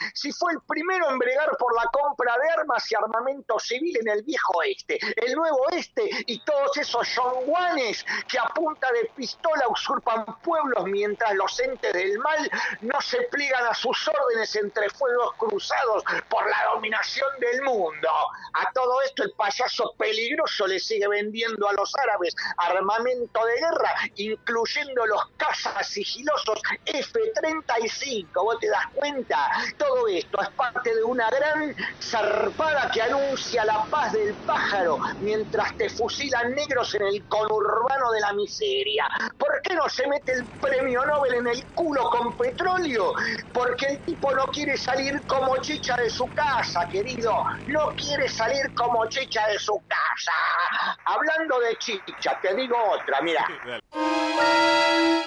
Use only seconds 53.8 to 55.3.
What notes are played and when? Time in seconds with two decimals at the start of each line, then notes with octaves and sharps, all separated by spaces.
53.94 D#4 E4 C5 G#5
54.38 D5 E5 A#5 F6 A#6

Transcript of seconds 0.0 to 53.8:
Si fue el primero en bregar por la compra de armas y armamento civil en el viejo oeste, el nuevo oeste y todos esos yonguanes que a punta de pistola usurpan pueblos mientras los entes del mal no se pliegan a sus órdenes entre fuegos cruzados por la dominación del mundo. A todo esto el payaso peligroso le sigue vendiendo a los árabes armamento de guerra, incluyendo los cazas sigilosos F-35. ¿Vos te das cuenta? Todo esto es parte de una gran zarpada que anuncia la paz del pájaro mientras te fusilan negros en el conurbano de la miseria. ¿Por qué no se mete el premio Nobel en el culo con petróleo? Porque el tipo no quiere salir como chicha de su casa, querido. No quiere salir como chicha de su casa. Hablando de chicha, te digo otra, mira.